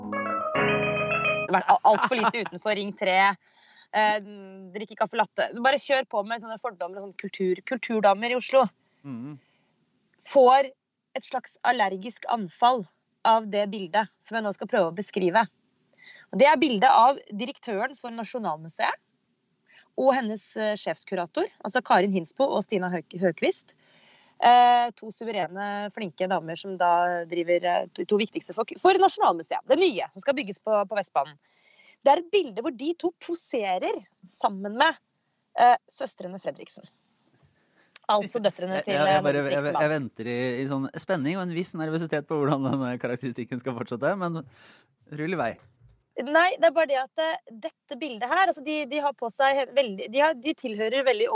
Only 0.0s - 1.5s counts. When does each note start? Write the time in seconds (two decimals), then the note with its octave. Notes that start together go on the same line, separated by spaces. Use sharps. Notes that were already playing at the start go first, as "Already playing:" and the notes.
Already playing: G#2 B3
0.12 C#5
0.26 E5
0.41 D#5
0.54 E2 C#3 G#3 B3 C#5
0.68 D#5
0.83 D#5
0.96 D#5
1.11 E5
1.25 D#5